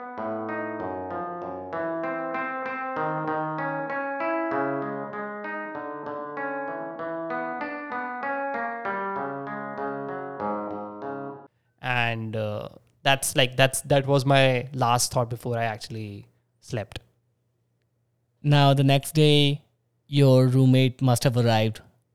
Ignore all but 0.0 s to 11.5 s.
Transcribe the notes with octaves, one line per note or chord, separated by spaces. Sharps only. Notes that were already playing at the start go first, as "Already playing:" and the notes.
Already playing: B3
A2
D#4
F#2
F3
F#2
E3
C4
C4
C4
D#3
D#3
C#4
C#4
E4
C#3
G#3
G#3
D#4
D3
D3
C#4
E3
E3
B3
D4
B3
C#4
A#3
G3
C#3
G#3
C#3
F#3
G#2
G#2
C#3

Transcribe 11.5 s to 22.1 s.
And uh, that's like that's that was my last thought before i actually slept. Now the next day your roommate must have arrived.